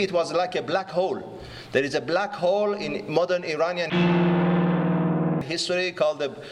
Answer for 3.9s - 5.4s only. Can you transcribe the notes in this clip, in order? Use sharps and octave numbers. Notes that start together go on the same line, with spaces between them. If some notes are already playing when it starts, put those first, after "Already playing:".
D#2 F3